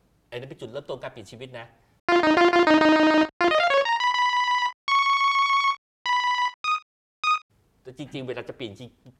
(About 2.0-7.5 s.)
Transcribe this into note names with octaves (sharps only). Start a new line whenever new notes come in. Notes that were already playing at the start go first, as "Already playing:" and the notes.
F4
D#4
F4
F4
D#4
D#4
F4
D#5
F5
C#5
A#5
B5
B5
C#6
B5
D#6
D#6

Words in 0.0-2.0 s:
ไอ้นั่นเป็นจุดเริ่มต้นการเปลี่ยนชีวิตนะ